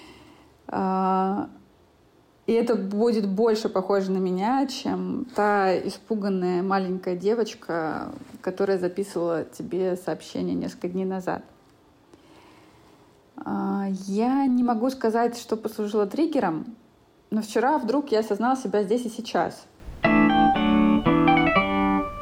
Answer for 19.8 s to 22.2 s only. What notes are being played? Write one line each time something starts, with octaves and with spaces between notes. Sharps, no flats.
E3 A3 D4 E5
G5
F#3 A3 D4 F#5
E3 B3 D4
G5
F#5
E5
G3 D5
D4